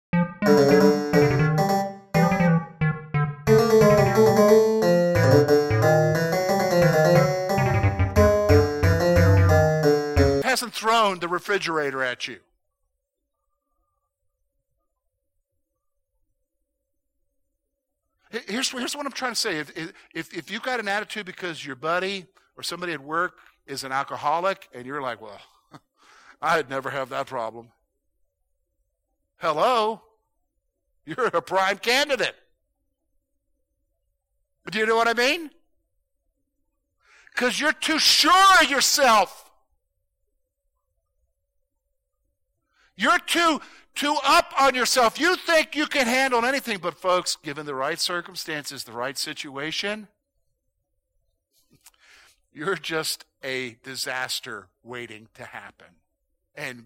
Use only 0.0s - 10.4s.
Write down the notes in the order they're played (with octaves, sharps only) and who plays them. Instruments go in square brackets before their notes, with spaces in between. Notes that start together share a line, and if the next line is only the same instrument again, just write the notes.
[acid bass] F3
G#3
[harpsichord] D3 [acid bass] G3
[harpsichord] C#3
[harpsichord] D3 [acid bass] F#3
[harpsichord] D3 [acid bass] G3
[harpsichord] D3 [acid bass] F3
[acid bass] C#3
C3
D#3
[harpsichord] G3
G3
[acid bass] E3 [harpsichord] G3
[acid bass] F3
F#3
F3
E3
D#3
D3
[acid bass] C#3 [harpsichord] A3
[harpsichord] A#3
A3
[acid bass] D#3 [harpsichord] G#3
[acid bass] D3
[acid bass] C3 [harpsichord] G3
[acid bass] B2
[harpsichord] A3
G3
G#3
A3
F3
[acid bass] A2 [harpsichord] E3
[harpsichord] C3
D3
D3
[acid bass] A2
[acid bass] A#2 [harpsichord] D#3
[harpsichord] E3
F#3
G3
F#3
F3
[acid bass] D#3 [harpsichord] E3
[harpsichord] D#3
F3
[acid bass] D3 [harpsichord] F#3
[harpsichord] G3
[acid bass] C3
B2
A2
G2
F#2
[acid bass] F2 [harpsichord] G#3
[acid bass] F#2 [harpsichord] D3
[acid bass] F#2 [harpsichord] E3
[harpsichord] F3
[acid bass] F#2 [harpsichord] E3
[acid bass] G2
F#2
[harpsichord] D#3
D3
[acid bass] F2 [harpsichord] C#3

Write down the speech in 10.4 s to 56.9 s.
hasn't thrown the refrigerator at you. Here's, here's what I'm trying to say. If, if, if you've got an attitude because your buddy or somebody at work is an alcoholic and you're like, well, I'd never have that problem. Hello? You're a prime candidate. Do you know what I mean? Because you're too sure of yourself. You're too too up on yourself. You think you can handle anything, but folks, given the right circumstances, the right situation, you're just a disaster waiting to happen. And